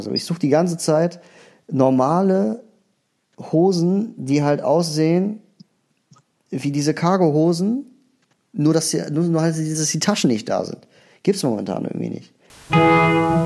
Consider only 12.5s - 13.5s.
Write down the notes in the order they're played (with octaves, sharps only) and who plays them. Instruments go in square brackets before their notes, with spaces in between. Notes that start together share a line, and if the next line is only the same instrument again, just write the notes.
[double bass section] E3 [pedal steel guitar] G#4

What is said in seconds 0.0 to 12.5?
So, ich suche die ganze Zeit normale Hosen, die halt aussehen wie diese Cargohosen, nur dass die, nur, nur halt, dass die Taschen nicht da sind. Gibt's momentan irgendwie nicht.